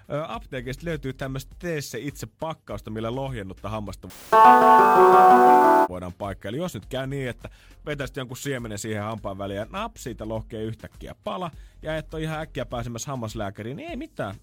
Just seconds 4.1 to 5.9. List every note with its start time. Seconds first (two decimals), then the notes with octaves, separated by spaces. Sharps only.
4.32 A3
4.44 B3
4.61 A3
4.79 G3
4.95 F#3
5.12 G3
5.30 B3
5.47 D4
5.64 E4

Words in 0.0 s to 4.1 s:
apteekista löytyy tämmöistä tee se itse pakkausta, millä lohjennutta hammasta